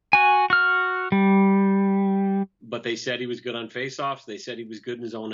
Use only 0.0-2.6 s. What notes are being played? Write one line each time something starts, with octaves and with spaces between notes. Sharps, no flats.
F#4 G#5
F#4 F6
G3